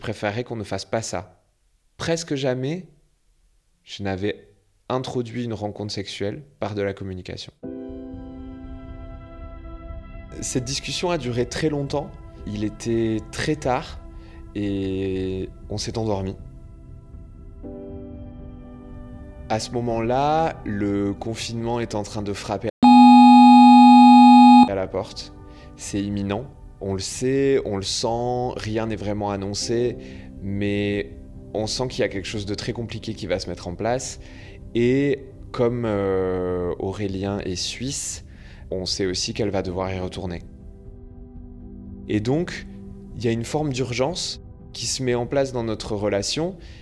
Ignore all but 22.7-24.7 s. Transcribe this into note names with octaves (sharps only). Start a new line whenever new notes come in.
B3 G#5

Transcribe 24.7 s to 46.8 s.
à la porte. C'est imminent. On le sait, on le sent, rien n'est vraiment annoncé, mais on sent qu'il y a quelque chose de très compliqué qui va se mettre en place. Et comme euh, Aurélien est suisse, on sait aussi qu'elle va devoir y retourner. Et donc, il y a une forme d'urgence qui se met en place dans notre relation